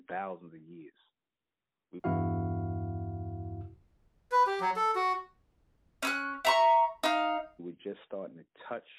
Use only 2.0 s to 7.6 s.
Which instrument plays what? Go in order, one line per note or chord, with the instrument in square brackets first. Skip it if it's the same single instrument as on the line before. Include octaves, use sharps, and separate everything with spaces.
[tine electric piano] E2 G2 E4 F#4 F5
[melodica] B4
G4
F#3
A4
F#4
[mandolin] C#4 E6 F#6
E5 A#5 C#6
D#4 F5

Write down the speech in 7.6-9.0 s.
were just starting to touch